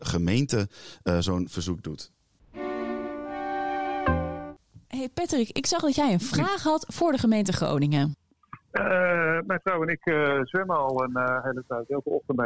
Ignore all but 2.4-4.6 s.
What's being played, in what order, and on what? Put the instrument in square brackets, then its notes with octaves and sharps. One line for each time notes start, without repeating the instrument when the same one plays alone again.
[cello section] A#3 F4 F#4 [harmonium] D4
[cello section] F#4 [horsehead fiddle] G5
[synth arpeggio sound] E2 C5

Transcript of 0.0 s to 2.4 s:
gemeente zo'n verzoek doet.